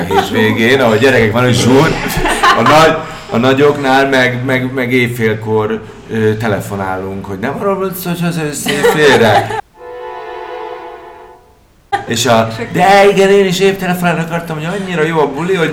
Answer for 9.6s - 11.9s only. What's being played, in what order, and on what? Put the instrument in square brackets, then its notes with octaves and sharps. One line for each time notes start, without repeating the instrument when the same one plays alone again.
[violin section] F4 F#4 G#4 A4 B4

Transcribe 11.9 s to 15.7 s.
És a, de igen, én is épp telefonálni akartam, hogy annyira jó a buli, hogy